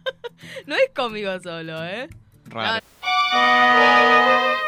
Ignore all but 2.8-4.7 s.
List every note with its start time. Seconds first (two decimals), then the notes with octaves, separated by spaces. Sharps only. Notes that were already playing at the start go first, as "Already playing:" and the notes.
3.02 F#5 D6
3.35 B3 D#5
3.75 A#4 D5 G#5
4.21 C5